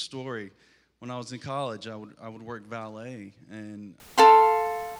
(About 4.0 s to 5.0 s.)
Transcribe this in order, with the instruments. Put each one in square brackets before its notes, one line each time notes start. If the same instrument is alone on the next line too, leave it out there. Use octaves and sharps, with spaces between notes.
[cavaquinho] A4 F5 C6